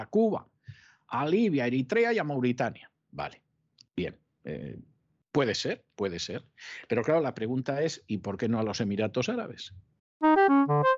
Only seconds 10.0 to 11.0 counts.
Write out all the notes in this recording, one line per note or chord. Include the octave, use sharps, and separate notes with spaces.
D#4
G4
C#4
D3
C5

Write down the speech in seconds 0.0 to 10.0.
a Cuba, a Libia, a Eritrea y a Mauritania. Vale, bien. Eh, puede ser, puede ser. Pero claro, la pregunta es, ¿y por qué no a los Emiratos Árabes?